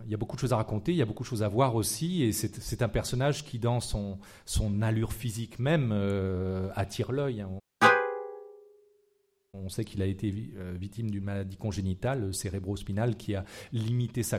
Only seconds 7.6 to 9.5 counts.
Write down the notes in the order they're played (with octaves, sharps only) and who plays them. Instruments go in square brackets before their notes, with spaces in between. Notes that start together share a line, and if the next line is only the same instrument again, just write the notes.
[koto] G4 G#4 B4 C5 G5 G#5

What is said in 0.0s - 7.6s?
Il y a beaucoup de choses à raconter, il y a beaucoup de choses à voir aussi, et c'est un personnage qui, dans son, allure physique même, euh, attire l'œil. Hein.